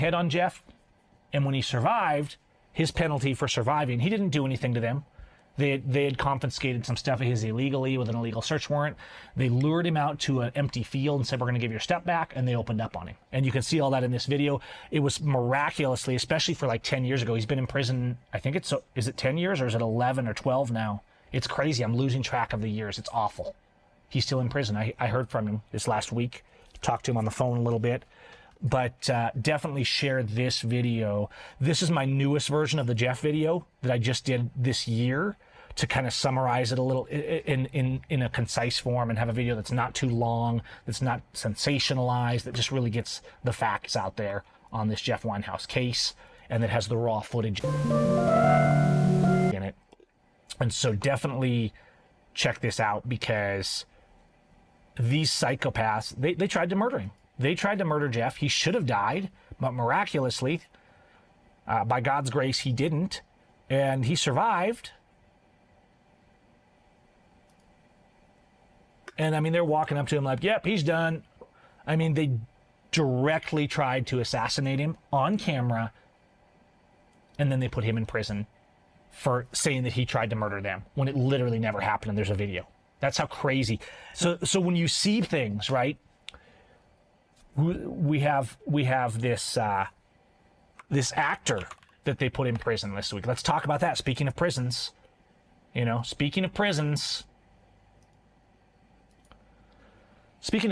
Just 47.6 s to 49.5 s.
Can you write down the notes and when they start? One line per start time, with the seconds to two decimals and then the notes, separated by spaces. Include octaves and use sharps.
47.64 D3 C5
47.84 A#3
47.90 D5
48.05 F#3
48.17 F5
48.23 A#3 E5
48.36 F5
48.43 D3 F#5
48.65 D3
48.84 F#3
49.04 F#3
49.23 F#3 F5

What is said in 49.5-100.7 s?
in it. And so definitely check this out because these psychopaths, they, they tried to murder him. They tried to murder Jeff. He should have died, but miraculously, uh, by God's grace, he didn't. And he survived. And I mean, they're walking up to him like, yep, he's done. I mean, they directly tried to assassinate him on camera. And then they put him in prison for saying that he tried to murder them when it literally never happened and there's a video. That's how crazy. So, so when you see things, right? We have, we have this, uh, this actor that they put in prison this week. Let's talk about that. Speaking of prisons, you know, speaking of prisons, speaking